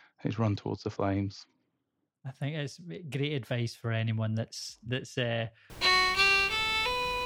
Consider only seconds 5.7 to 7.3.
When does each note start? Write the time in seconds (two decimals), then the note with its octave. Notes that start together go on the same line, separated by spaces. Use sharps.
5.81 F#4
6.16 G4
6.50 A4
6.86 B4